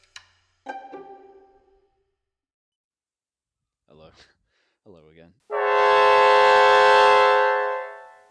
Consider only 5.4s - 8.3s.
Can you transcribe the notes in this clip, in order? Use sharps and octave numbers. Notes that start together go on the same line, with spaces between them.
G#4 C5 C#5 E5 F#5 A5